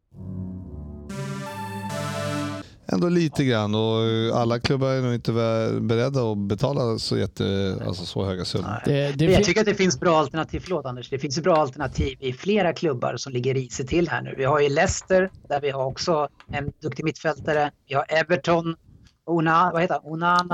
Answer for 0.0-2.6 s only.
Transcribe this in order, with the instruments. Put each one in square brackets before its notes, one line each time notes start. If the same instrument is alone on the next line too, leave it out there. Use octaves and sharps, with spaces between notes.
[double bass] G1 F#2
D2
[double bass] C#3 [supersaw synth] G3
[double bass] G#2 G3 [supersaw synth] A5
[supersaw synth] D3 D4 E5